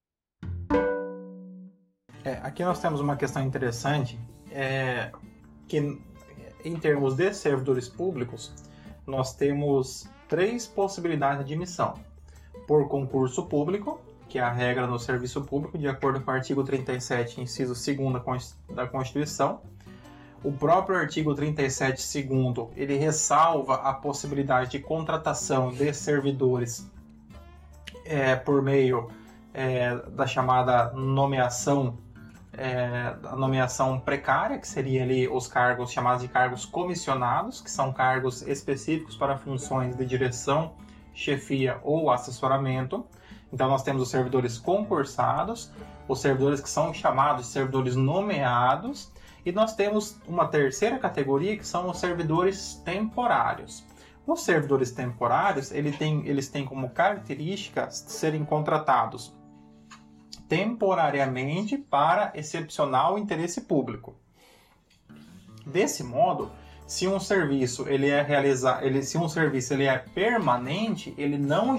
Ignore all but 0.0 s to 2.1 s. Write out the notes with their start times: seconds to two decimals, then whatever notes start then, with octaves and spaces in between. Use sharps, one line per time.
0.43 F2
0.70 F#3 D4 B4